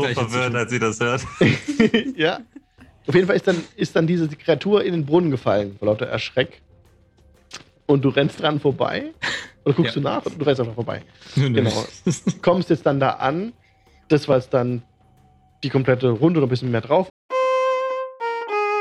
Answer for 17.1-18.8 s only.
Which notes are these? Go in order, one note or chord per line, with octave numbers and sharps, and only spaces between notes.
C5
A#4
G#4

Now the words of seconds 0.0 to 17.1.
verwirrt, als sie das hört. ja? Auf jeden Fall ist dann, ist dann diese Kreatur in den Brunnen gefallen, vor lauter Erschreck. Und du rennst dran vorbei. Oder guckst Ja. du nach? Du rennst einfach vorbei. Nö, nö. Genau. Kommst jetzt dann da an. Das war jetzt dann die komplette Runde oder ein bisschen mehr drauf.